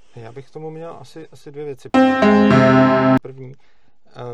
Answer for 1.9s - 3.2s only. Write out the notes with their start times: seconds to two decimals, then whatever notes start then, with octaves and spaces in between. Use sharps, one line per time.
1.94 C4
2.22 G#3
2.50 C3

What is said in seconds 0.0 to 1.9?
Já bych k tomu měl asi, asi dvě věci.